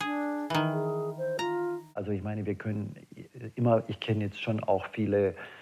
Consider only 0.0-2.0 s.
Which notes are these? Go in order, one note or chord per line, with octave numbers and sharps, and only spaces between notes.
D4 G#4
D#3 E3
G#4
C5
F4 A#5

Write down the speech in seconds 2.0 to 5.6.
Also ich meine, wir können immer, ich kenne jetzt schon auch viele